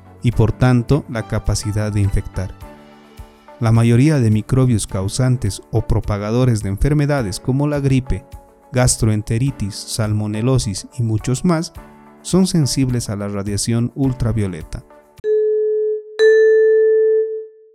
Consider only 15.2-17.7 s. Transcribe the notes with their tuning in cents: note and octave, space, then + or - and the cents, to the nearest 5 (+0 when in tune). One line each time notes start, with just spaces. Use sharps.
A4 -45
A4 -5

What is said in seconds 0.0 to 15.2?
y por tanto la capacidad de infectar. La mayoría de microbios causantes o propagadores de enfermedades como la gripe, gastroenteritis, salmonelosis y muchos más son sensibles a la radiación ultravioleta.